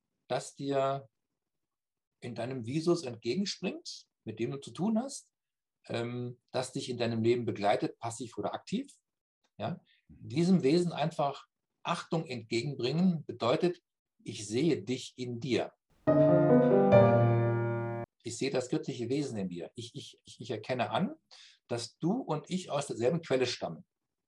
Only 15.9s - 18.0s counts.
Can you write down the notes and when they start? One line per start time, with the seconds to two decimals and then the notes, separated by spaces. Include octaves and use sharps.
16.07 D3 D#5
16.29 F3
16.49 B3
16.70 G3
16.92 A#2 D5